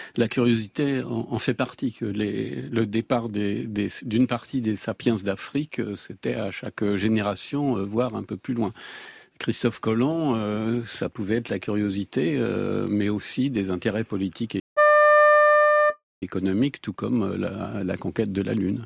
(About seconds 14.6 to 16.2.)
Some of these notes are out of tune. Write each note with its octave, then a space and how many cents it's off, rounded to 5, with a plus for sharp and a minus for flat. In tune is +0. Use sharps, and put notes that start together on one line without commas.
D5 +30